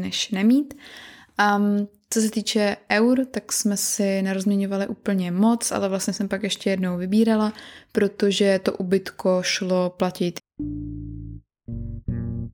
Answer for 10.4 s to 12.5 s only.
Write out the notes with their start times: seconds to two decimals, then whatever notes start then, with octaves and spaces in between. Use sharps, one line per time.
10.59 A1 D4
11.68 F#1 A#2
12.08 D#1 F2 A#2 F#3